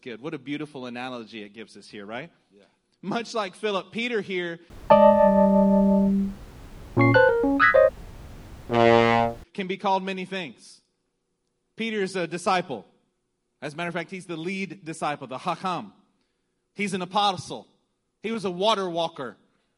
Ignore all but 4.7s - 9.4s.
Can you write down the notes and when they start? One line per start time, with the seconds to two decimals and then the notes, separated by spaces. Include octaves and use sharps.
4.90 G#3 D5 D#5 A5
5.23 G3
6.97 A#2 C#4 C#6 C7
7.14 B4 C5 A5 F#6
7.29 A#4
7.44 C#4
7.60 D#6 E6 F#6 G#6 A#6 B6
7.74 C5 C#5 D#5
8.70 A#2